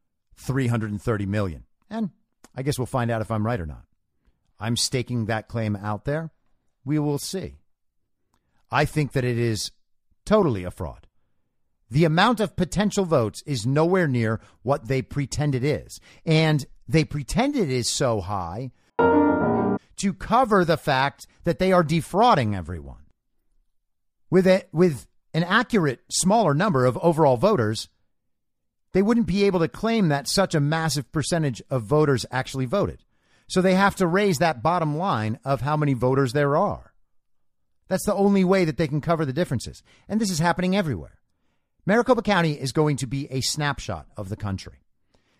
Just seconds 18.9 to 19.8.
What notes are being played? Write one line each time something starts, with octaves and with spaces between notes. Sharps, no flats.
F2 A#4 A#5
D4
F2
A#1
G3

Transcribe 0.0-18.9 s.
330 million. And I guess we'll find out if I'm right or not. I'm staking that claim out there. We will see. I think that it is totally a fraud. The amount of potential votes is nowhere near what they pretend it is. And they pretend it is so high